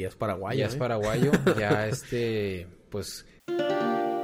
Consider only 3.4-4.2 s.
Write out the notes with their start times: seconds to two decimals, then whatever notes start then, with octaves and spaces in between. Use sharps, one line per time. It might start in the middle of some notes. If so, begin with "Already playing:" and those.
3.48 F4
3.59 D4
3.70 G4
3.80 A#3